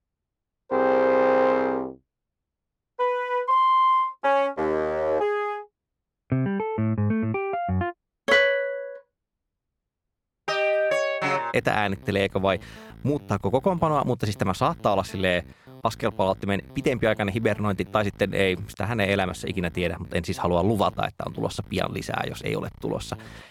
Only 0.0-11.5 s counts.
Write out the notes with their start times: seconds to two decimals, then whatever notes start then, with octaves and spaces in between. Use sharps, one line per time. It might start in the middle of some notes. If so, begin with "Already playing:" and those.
0.72 C2 C4 G4 G#4 A#4 C5
2.99 B4
3.48 C6
4.24 C#4
4.58 D#2
5.20 G#4
6.32 C3
6.46 G3
6.60 A4
6.78 A2
6.98 G#2
7.10 A3
7.23 A2
7.34 G4
7.53 F5
7.69 F#2
7.81 F4
8.28 B4 C#5
10.48 G4 D#5
10.91 C#5
11.22 C#3 F#3
11.37 A#2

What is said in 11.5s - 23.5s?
etäänitteleekö vai muuttaako kokoonpanoa, mutta siis tämä saattaa olla silleen askelpalauttimen pitempiaikainen hibernointi tai sitten ei, sitä hän ei elämässä ikinä tiedä, mutta en siis halua luvata, että on tulossa pian lisää, jos ei ole tulossa.